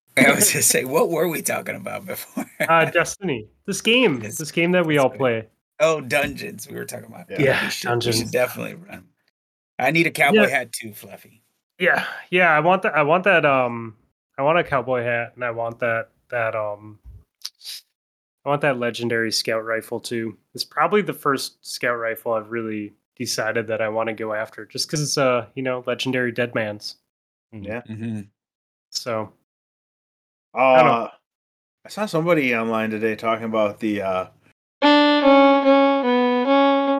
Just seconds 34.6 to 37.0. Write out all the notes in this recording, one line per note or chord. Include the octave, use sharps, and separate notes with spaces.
D4
C#4
C#4
B3
C#4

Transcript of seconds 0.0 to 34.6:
I was gonna say, what were we talking about before? Uh Destiny. This game. Yes. This game that we all play. oh, dungeons. We were talking about. Yeah. Yeah, we should, We dungeons. should definitely run. I need a cowboy Yeah. hat too, Fluffy. Yeah, yeah. I want that. I want that. Um, I want a cowboy hat, and I want that. That um, I want that legendary scout rifle too. It's probably the first scout rifle I've really decided that I want to go after, just because it's a you know, legendary dead man's. Yeah. Mm-hmm. So Uh, I saw somebody online today talking about the uh,